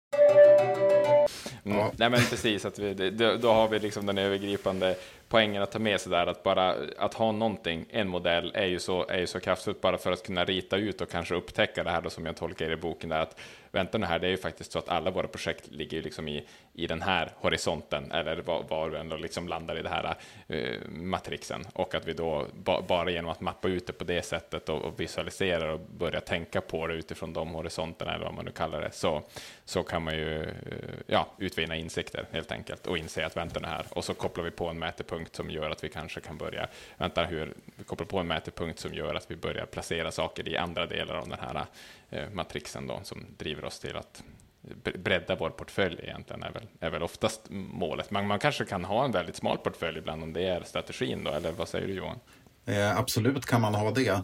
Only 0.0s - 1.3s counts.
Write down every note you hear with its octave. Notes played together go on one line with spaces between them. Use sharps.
C#4 D4
G3 D4
G3 E4
G3 F#4
G3 E4
C#4 E4
B3 D4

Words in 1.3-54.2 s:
Mm. Ja. Nej men precis, att vi, då, då, har vi liksom den övergripande poängen att ta med sig där, att bara att ha någonting, en modell, är ju så, är ju så kraftfullt bara för att kunna rita ut och kanske upptäcka det här då som jag tolkar i boken där, att vänta nu här, det är ju faktiskt så att alla våra projekt ligger liksom i, i den här horisonten, eller var, var du ändå liksom landar i den här uh, matrixen, och att vi då ba, bara genom att mappa ut det på det sättet och, och visualisera och börja tänka på det utifrån de horisonterna, eller vad man nu kallar det, så, så kan man ju uh, ja, utvinna insikter helt enkelt och inse att vänta nu här, och så kopplar vi på en mätepunkt som gör att vi kanske kan börja, vänta hur, vi kopplar på en mätepunkt som gör att vi börjar placera saker i andra delar av den här eh, matrixen då, som driver oss till att bredda vår portfölj egentligen är väl, är väl oftast målet. Man, man kanske kan ha en väldigt smal portfölj ibland om det är strategin då, eller vad säger du Johan? Eh, absolut kan man ha det.